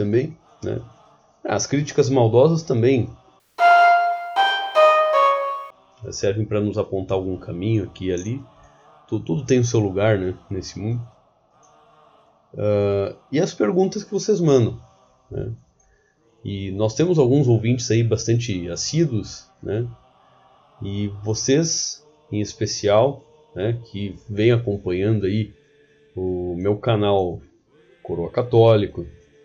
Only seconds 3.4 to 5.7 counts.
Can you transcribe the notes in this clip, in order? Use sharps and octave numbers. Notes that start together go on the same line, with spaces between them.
F5
G5
D#5
C#5